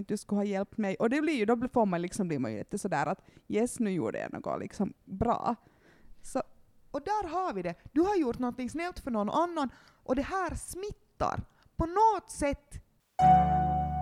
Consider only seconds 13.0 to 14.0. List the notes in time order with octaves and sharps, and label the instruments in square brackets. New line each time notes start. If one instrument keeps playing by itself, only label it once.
[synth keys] D2 D3 F3 F#5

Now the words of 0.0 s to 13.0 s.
inte du skulle ha hjälpt mig. Och det blir ju, då får man liksom, blir man ju lite sådär att yes, nu gjorde jag något liksom bra. Så. Och där har vi det. Du har gjort något snällt för någon annan och det här smittar. På något sätt,